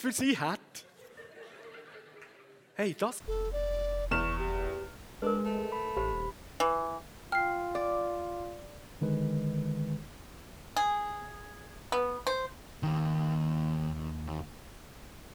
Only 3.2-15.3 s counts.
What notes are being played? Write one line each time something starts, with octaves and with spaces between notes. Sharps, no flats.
F1 A4
D5
E2 C#6 F6 E7
G4
G#3 D4 A#4 B4
A3
B5
A1 G4 C5 B5
D#1
E3
F4 G5 F6 C7
D5
D3 D#3 G#3 B4
G#4
B3
C5
D#2 D#3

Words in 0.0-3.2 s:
für sie hat. Hey, das